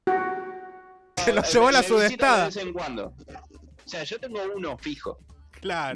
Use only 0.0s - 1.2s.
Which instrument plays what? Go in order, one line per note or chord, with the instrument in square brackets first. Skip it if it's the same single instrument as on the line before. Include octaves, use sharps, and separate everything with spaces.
[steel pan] F#4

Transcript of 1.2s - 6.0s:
Se lo eh, llevó la me sudestada. De vez en cuando. O sea, yo tengo uno fijo, Claro.